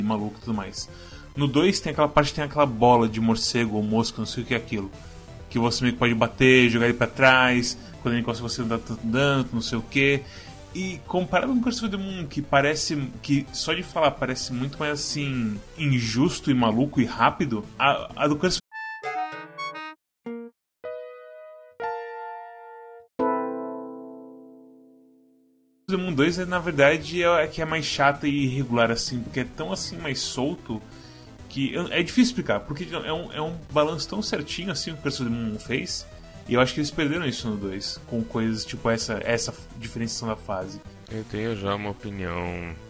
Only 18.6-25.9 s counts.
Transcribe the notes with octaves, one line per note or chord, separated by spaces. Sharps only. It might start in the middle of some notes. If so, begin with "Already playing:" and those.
A5
G#4 A4 F#5 G#5
D#4
D3 E3
C#6
D#4
A#3
B4 D#5
A#4 F5 A5
C4 E4 A4 B4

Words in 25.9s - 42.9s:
of the Moon 2 é, na verdade é, é que é mais chata e irregular assim, porque é tão assim mais solto que é difícil explicar, porque é um, é um balanço tão certinho assim que o Curse of the Moon fez. E eu acho que eles perderam isso no 2, com coisas tipo essa, essa diferenciação da fase. Eu tenho já uma opinião